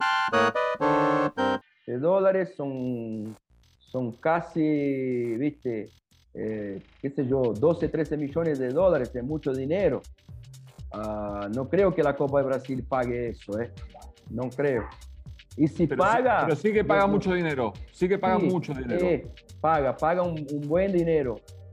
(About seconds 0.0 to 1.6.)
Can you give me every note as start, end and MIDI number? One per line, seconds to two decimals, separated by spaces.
0.01 0.28 79
0.01 0.28 81
0.01 0.28 84
0.01 0.28 89
0.01 0.28 90
0.33 0.48 45
0.33 0.48 58
0.33 0.48 70
0.33 0.48 73
0.33 0.48 87
0.33 0.48 90
0.55 0.74 71
0.55 0.74 74
0.55 0.74 75
0.81 1.26 50
0.81 1.26 51
0.81 1.26 62
0.81 1.26 69
0.81 1.26 72
0.81 1.26 73
1.38 1.55 43
1.38 1.55 60
1.38 1.55 70
1.38 1.55 91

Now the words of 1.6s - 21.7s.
de dólares, son, son casi, viste, eh, qué sé yo, 12, 13 millones de dólares, es mucho dinero. Ah, no creo que la Copa de Brasil pague eso, ¿eh? No creo. Y si paga... pero sí que paga mucho dinero, sí que paga mucho dinero. paga, paga un, buen dinero.